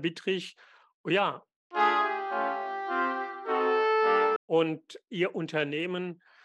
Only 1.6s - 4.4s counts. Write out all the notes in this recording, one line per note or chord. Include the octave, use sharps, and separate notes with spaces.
A3 D4 F4 G#4
G4
A3 C#4 F4
C4 F4
C4 D#4 F#4 A4
G3 A#3 D4 G4